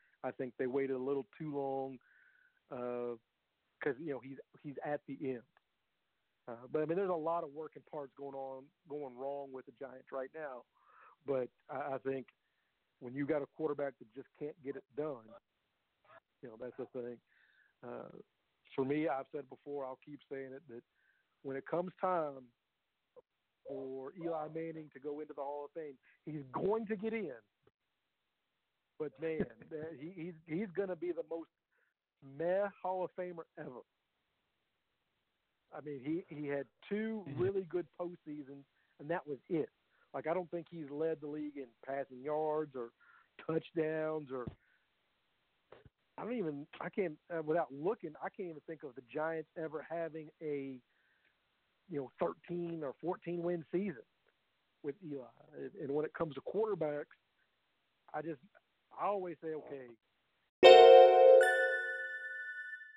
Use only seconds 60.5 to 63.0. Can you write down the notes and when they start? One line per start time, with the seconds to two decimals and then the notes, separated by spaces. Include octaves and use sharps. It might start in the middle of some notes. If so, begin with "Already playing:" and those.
60.63 F#4 A4 A#4 C5 E5 F#5
61.41 F#6 A6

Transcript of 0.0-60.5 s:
I think they waited a little too long because you know he's he's at the end. Uh, but I mean, there's a lot of working parts going on, going wrong with the Giants right now. But I, I think when you got a quarterback that just can't get it done, you know that's the thing. Uh, for me, I've said before, I'll keep saying it that when it comes time for Eli Manning to go into the Hall of Fame, he's going to get in. But man, he, he's he's going to be the most meh Hall of Famer ever. I mean, he he had two Mhm. really good postseasons, and that was it. Like I don't think he's led the league in passing yards or touchdowns or I don't even I can't uh, without looking I can't even think of the Giants ever having a you know 13 or 14 win season with Eli. And, when it comes to quarterbacks, I just I always say okay